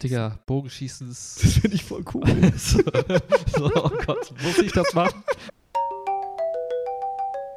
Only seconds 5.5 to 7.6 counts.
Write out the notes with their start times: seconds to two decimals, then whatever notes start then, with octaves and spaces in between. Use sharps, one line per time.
5.75 C#5 A#5
5.91 G4
6.07 G4 G5
6.22 F#5
6.38 E5
6.54 B4
6.71 B4
6.86 G5
7.02 G5
7.19 G5
7.34 C#5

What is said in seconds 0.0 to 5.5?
Digga, Bogenschießen ist. Das finde ich voll cool. so, so, oh Gott, muss ich das machen?